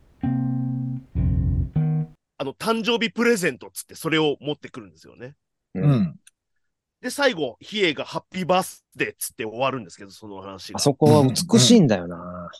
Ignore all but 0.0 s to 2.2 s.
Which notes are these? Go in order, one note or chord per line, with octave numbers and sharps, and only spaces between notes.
C3 A#3 C4
D#1 A#1 F2 C3
D#3 B3